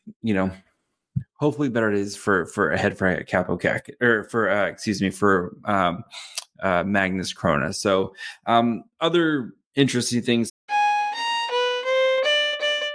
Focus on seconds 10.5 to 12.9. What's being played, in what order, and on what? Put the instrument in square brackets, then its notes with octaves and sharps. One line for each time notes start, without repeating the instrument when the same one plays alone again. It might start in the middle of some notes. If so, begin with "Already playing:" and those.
[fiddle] G#5
A#5
B4
C5
D5
D5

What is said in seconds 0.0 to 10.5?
you know hopefully better days for for ahead for Kaapo Kähk or for uh excuse me for um uh magnus Chrona so um other interesting things.